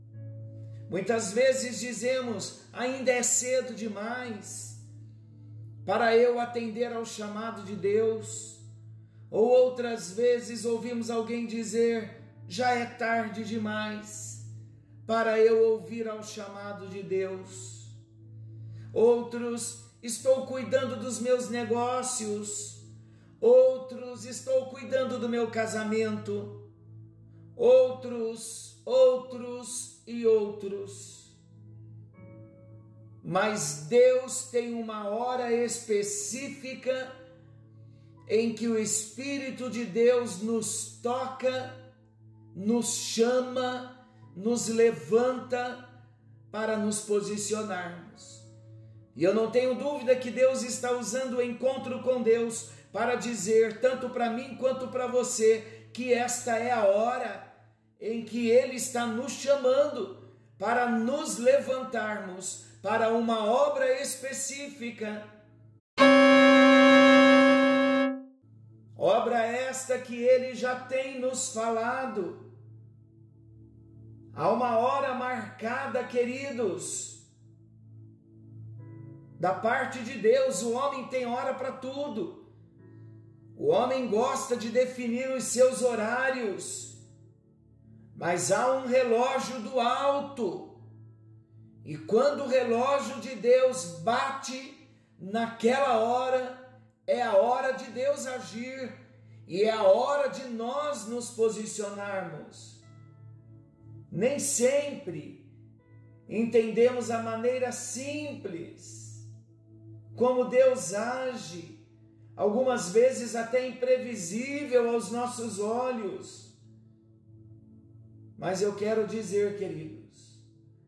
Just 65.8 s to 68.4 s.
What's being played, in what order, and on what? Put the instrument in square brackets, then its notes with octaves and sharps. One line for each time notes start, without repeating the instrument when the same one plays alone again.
[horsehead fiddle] C4 C#5